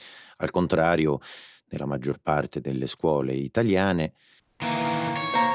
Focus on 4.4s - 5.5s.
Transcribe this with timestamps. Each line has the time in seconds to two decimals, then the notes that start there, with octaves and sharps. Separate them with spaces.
4.62 D#3 E3 A#3
5.17 C#5
5.34 A#3 C5 A#5